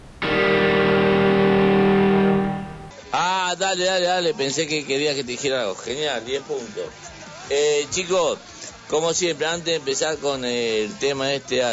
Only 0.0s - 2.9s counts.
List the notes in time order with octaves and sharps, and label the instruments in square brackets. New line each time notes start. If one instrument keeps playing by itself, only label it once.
[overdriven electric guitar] D#3 G3